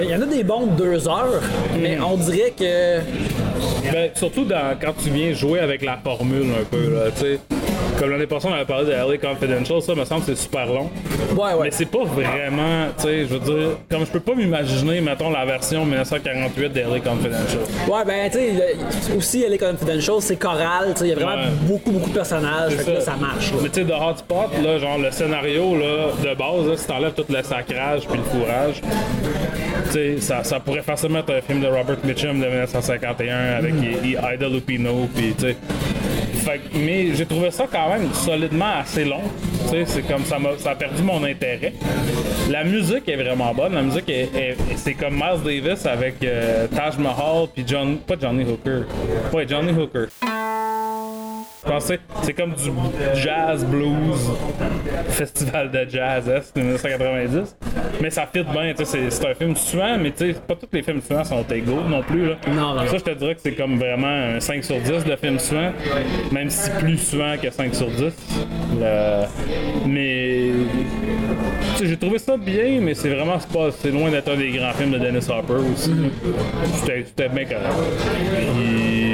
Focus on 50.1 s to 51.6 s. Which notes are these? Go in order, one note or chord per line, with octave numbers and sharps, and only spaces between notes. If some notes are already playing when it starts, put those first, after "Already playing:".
A3 B3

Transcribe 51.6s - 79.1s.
Je pensais c'est comme du jazz blues festival de jazz est 1990. Mais ça fit bien. tu sais, C'est, un film suant, mais tu sais, pas tous les films suants sont égaux non plus. Là. Non, non. Ça, je te dirais que c'est comme vraiment un 5 sur 10 de film suant, même si plus suant que 5 sur 10. Mais j'ai trouvé ça bien, mais c'est vraiment pas, c'est loin d'être un des grands films de Dennis Hopper aussi. C'était, bien correct.